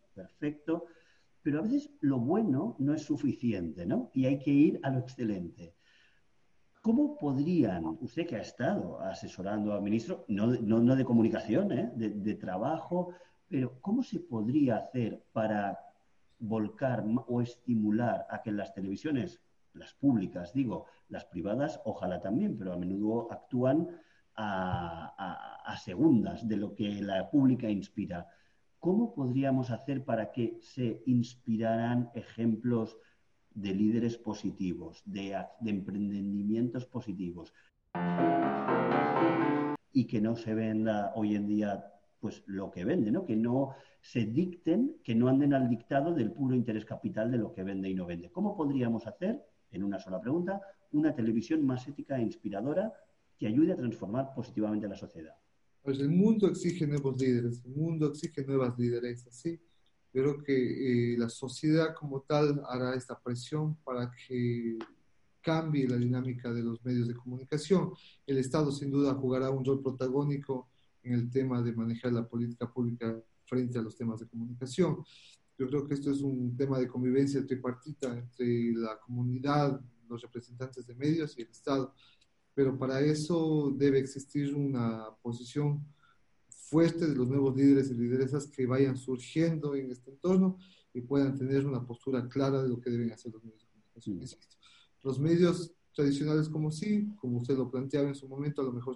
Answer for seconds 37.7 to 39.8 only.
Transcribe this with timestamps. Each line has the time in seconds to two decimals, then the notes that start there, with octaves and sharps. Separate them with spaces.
37.95 F2
38.18 C#3 E3
38.42 C#2
38.68 C3 F3 A#3
38.91 D2
39.16 C3 E3
39.41 D3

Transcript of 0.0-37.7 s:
Perfecto. Pero a veces lo bueno no es suficiente, ¿no? Y hay que ir a lo excelente. ¿Cómo podrían, usted que ha estado asesorando al ministro, no, de comunicación, ¿eh? de, trabajo, pero cómo se podría hacer para volcar o estimular a que las televisiones, las públicas, digo, las privadas, ojalá también, pero a menudo actúan a segundas de lo que la pública inspira. ¿Cómo podríamos hacer para que se inspiraran ejemplos de líderes positivos, de, de emprendimientos positivos